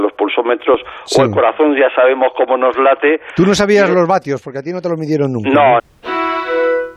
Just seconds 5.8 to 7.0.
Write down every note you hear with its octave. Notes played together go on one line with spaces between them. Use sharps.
E4 F#4
B4